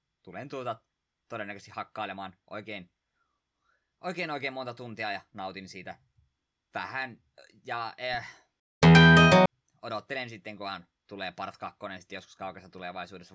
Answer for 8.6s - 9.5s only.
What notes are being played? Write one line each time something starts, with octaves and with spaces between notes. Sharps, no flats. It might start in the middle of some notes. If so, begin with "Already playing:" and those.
E2
G5
D#5
F#3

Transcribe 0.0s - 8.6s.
Tulen tuota todennäköisesti hakkailemaan oikein, oikein oikein monta tuntia ja nautin siitä vähän, ja eh,